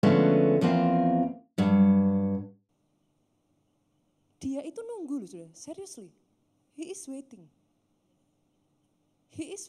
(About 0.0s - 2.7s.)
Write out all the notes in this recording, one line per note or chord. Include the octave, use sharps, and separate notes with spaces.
D3 F3 G#3 A3 B3 C#4
E2 F3 A#3 C4 F5
G2 F#3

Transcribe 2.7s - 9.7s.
Dia itu nunggu loh saudara, seriously. He is waiting. He is